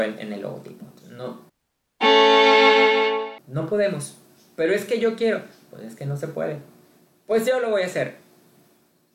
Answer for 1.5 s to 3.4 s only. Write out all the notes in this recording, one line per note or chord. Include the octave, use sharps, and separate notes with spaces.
A3 C#4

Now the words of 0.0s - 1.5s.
en, en el logotipo. No,